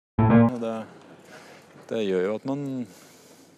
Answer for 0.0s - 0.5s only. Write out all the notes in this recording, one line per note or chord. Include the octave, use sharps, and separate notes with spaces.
A2
A#2